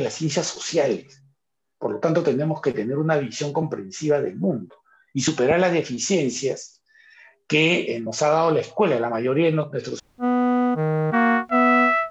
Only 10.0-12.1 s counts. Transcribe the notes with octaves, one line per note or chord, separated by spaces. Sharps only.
B3
D#3
A#3 F#4
B3 E5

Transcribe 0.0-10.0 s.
de las ciencias sociales. Por lo tanto, tenemos que tener una visión comprensiva del mundo y superar las deficiencias que eh, nos ha dado la escuela. La mayoría de nuestros